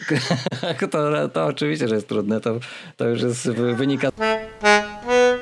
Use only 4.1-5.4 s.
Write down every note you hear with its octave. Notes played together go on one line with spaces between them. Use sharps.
A3
G#3
B3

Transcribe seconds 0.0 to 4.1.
to, to oczywiście, że jest trudne. To, to już jest, wynika